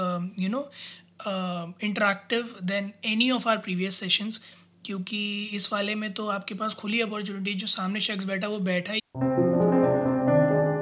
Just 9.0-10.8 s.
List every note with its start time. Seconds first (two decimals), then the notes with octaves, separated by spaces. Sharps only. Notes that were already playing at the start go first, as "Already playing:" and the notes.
9.15 C3
9.21 C4
9.38 F3
9.52 D4
9.60 G#3
9.72 C4
9.83 C3 D4
10.05 C3 C4
10.28 D#3 D4
10.50 G#3 D4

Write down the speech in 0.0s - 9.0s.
you know interactive than any of our previous sessions क्योंकि इस वाले में तो आपके पास खुली अपॉर्चुनिटी जो सामने शख्स बैठा, वो बैठा ही